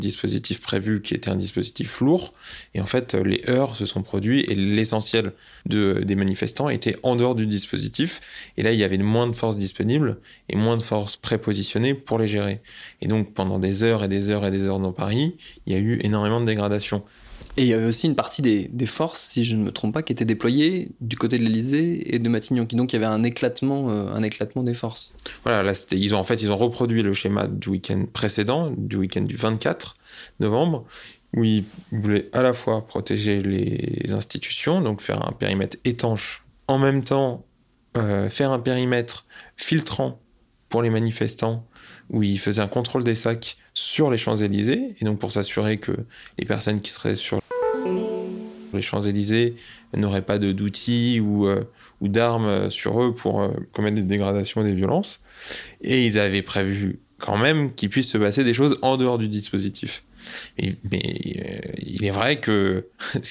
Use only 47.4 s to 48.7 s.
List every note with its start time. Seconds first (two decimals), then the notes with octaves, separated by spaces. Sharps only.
47.51 B4
47.62 A4
47.74 C4
47.85 F#3
47.97 A3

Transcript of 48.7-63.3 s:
les Champs-Élysées n'auraient pas d'outils ou, euh, ou d'armes sur eux pour euh, commettre des dégradations et des violences. Et ils avaient prévu quand même qu'il puisse se passer des choses en dehors du dispositif. Mais, euh, il est vrai que ce